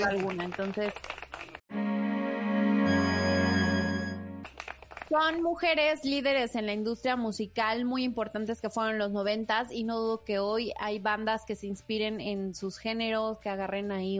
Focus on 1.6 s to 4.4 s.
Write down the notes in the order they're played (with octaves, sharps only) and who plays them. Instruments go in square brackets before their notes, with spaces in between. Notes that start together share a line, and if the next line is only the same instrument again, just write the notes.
[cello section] G#3 A#3 C#4
[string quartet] F#2 G#6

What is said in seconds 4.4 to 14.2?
son mujeres líderes en la industria musical muy importantes que fueron en los noventas y no dudo que hoy hay bandas que se inspiren en sus géneros, que agarren ahí